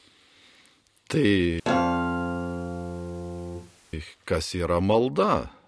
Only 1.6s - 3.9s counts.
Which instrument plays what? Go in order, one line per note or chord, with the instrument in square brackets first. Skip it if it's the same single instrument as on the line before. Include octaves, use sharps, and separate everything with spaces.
[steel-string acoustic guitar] F2 F5